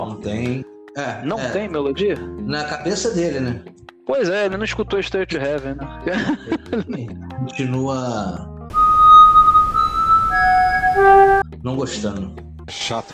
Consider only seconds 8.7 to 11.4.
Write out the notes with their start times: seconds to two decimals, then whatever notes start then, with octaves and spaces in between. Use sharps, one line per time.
8.73 D#6
9.74 E6
10.31 F#5 G#6
10.95 G4 G5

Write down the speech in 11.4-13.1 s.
não gostando. Chato